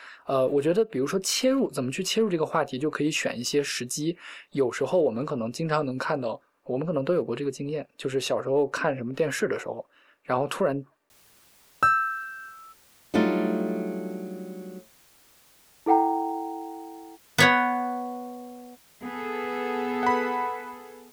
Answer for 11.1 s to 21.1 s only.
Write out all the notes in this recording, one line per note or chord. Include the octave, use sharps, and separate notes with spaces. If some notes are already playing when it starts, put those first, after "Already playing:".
E6 G6
F#3 G3 A3 D4 D#4 F4
E4 A4 F#5 G5 A#5
B3 C#5 F#5
B3 G#4 A4
F#5 B5